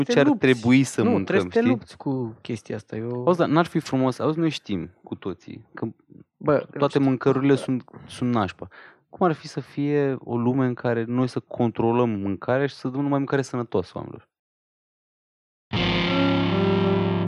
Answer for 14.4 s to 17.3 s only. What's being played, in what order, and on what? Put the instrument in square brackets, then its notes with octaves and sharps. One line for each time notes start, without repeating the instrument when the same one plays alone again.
[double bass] G#1 [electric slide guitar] G#2 F3
[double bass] C#4
G3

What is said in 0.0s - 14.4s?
nu să ce te ar lupți. trebui să nu, mâncăm, trebuie să te știi? lupți cu chestia asta. Eu, Auzi, dar n-ar fi frumos, auzi, noi știm cu toții că bă, toate mâncărurile sunt, sunt nașpa. Cum ar fi să fie o lume în care noi să controlăm mâncarea și să dăm numai mâncare sănătoasă oamenilor?